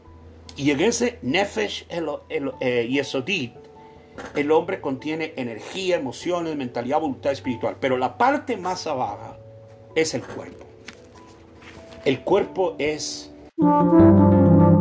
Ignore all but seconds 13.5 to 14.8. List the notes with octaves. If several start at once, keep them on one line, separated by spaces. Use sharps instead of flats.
E4
F3 D4
F3
E4
G2 G3
F3 D4
F3
C#4
E3
D4
F3